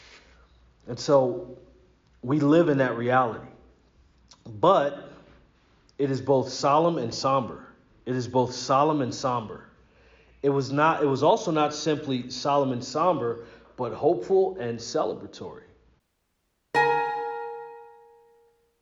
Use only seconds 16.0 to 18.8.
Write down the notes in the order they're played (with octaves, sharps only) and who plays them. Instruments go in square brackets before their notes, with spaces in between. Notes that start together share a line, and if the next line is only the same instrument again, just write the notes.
[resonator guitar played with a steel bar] A#4 G#5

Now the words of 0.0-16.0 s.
And so we live in that reality. But it is both solemn and somber. It is both solemn and somber. It was not it was also not simply solemn and somber, but hopeful and celebratory.